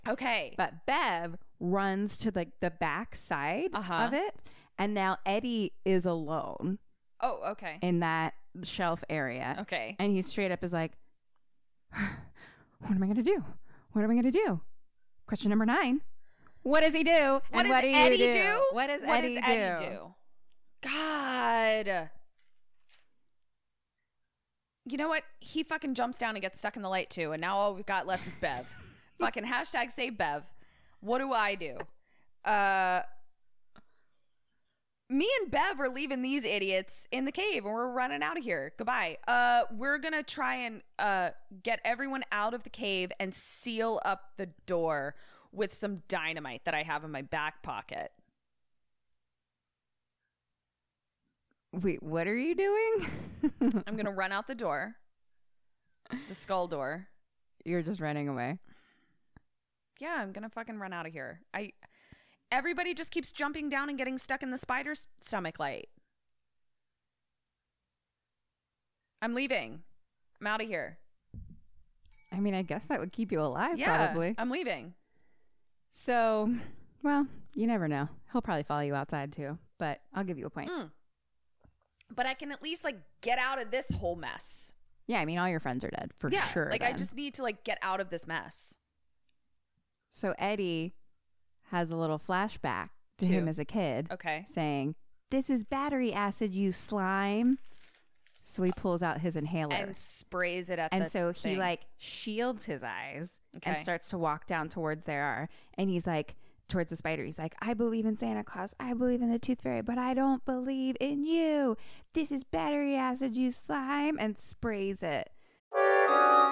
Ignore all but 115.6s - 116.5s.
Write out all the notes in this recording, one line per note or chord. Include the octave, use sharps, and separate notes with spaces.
G4 A4 B4 C#5 D5 F5
C#4 D4 F#4 D#6